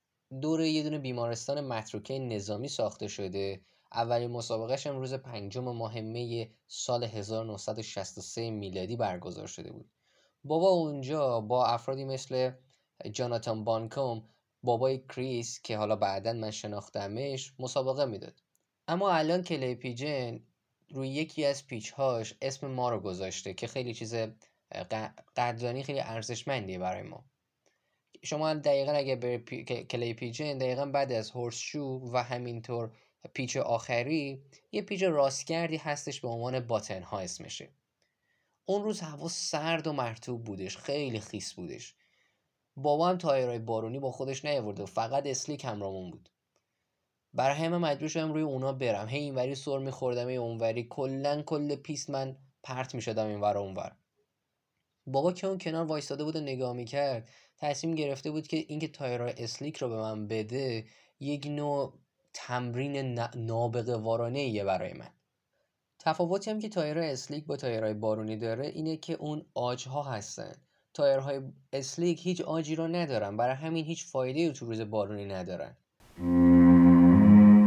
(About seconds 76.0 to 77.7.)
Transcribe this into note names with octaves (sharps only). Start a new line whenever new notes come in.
F2
G#2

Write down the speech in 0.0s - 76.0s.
دور یه دونه بیمارستان متروکه نظامی ساخته شده. اولین مسابقهش هم روز پنجم ماه می سال 1963 میلادی برگزار شده بود. بابا اونجا با افرادی مثل جاناتان بانکوم بابای کریس که حالا بعدا من شناختمش مسابقه می‌داد. اما الان کلی پیجن روی یکی از پیچ هاش اسم ما رو گذاشته که خیلی چیز قدردانی خیلی ارزشمندیه برای ما. شما دقیقا اگه به کلی پیجن دقیقا بعد از هورس شو و همینطور پیچ آخری یه پیچ راستگردی هستش به عنوان باتن ها اسمشه. اون روز هوا سرد و مرتوب بودش خیلی خیس بودش. بابا هم تایرهای بارونی با خودش نیاورده فقط slick همرامون بود. برای همین مجبور شدم روی اونا برم. هی اینوری سر میخوردم هی اونوری. کلا کل پیست من پرت می‌شدم اینور اونور. بابا که اون کنار وایستاده بود و نگاه می‌کرد تصمیم گرفته بود که اینکه تایرهای slick رو به من بده یک نوع تمرین نابغه وارانه ایه برای من. تفاوتی هم که تایرهای slick با تایرهای بارونی داره اینه که اون آجها هستن. تایرهای slick هیچ آجی رو ندارن برای همین هیچ فایده تو روز بارونی ندارن.